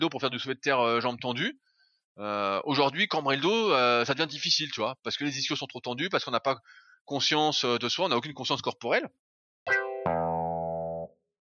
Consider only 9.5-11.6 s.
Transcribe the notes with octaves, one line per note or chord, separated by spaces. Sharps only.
G4 B4 C5 E5
E2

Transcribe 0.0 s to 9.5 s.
dos pour faire du soulevé de terre euh, jambes tendues. Euh, Aujourd'hui, cambrer le dos, ça devient difficile, tu vois, parce que les ischios sont trop tendus, parce qu'on n'a pas conscience de soi, on n'a aucune conscience corporelle.